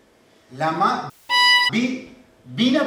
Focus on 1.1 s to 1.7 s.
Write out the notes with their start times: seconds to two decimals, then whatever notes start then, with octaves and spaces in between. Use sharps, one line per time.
1.31 B5